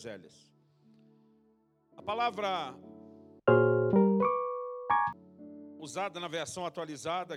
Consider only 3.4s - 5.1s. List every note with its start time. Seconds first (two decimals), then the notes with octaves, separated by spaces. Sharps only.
3.48 A#2 F#4 G#4 C5 C#5 F6
3.93 G3 A#4
4.20 B4 C#6 D6
4.90 G#5 A#5 C#6 D6 G#6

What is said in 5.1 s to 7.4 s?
usada na versão atualizada